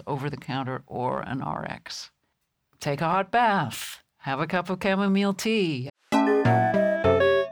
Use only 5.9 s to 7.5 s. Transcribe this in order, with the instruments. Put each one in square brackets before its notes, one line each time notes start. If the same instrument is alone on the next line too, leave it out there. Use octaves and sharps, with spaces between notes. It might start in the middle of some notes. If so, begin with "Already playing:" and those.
[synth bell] A3 C#4 A5 [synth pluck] E5
[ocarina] G#4 [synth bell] A6
[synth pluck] A#2 F#3 A#3 [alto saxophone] E4 [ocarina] F#5
[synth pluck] G3 [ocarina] D#5
[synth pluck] F#2 C3 [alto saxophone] A4 [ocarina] C5 [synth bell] E5
[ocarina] G4 [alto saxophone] C#5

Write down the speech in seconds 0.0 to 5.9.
over the counter or an RX. Take a hot bath have a cup of chamomile tea.